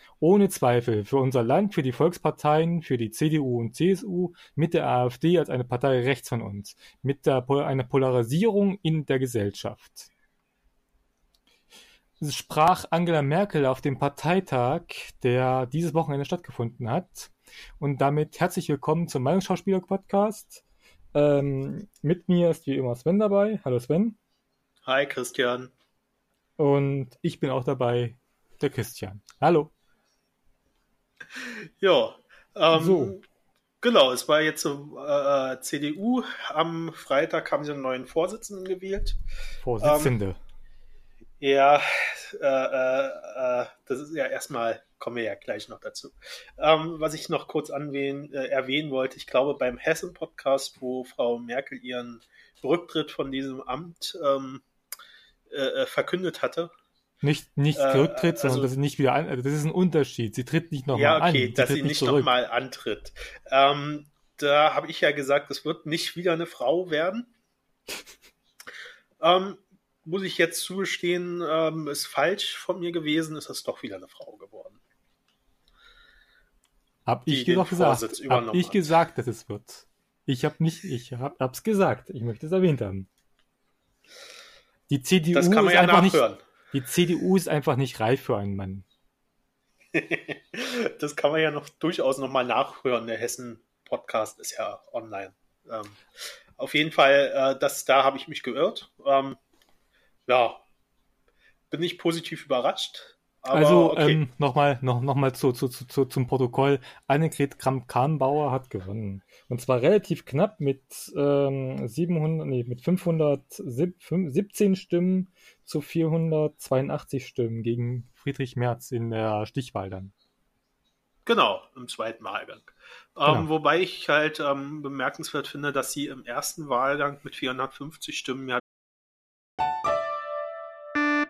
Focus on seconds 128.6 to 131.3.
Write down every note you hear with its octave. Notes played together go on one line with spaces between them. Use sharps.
F#5 A5
D5 E5 D6
D4